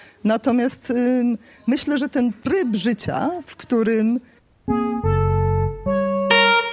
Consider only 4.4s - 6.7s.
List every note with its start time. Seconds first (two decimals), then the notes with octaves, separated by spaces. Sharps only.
4.68 A#3 C4 G#4
5.03 F#1 A4
5.86 G3 C#5
6.31 A#4